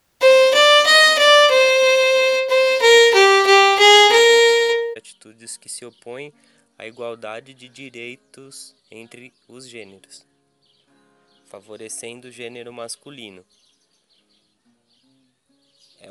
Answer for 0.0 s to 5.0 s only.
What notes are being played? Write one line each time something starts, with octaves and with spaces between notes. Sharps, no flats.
C5
D5
D#5
D5
C5
C5
A#4
G4
G4
G#4
A#4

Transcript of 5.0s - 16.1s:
atitudes que se opõem à igualdade de direitos entre os gêneros, favorecendo o gênero masculino. É